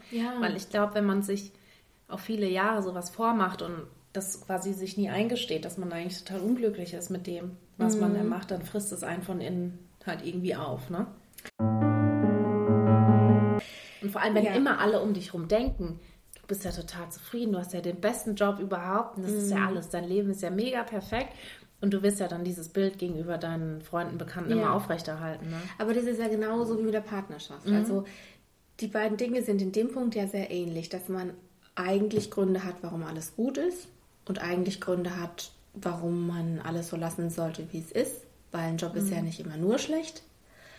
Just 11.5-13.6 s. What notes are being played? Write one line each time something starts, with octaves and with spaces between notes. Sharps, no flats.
A2
D4
A2
G#3
G#3
A2
A2
G#3
G#3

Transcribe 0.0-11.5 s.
ja. Weil ich glaube, wenn man sich auf viele Jahre sowas vormacht und das quasi sich nie eingesteht, dass man eigentlich total unglücklich ist mit dem, was man Mhm. da macht, dann frisst es einen von innen halt irgendwie auf, ne?